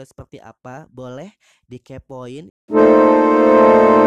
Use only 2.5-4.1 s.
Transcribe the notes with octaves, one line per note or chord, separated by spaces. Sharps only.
A#2 A3 D#4 A4 C5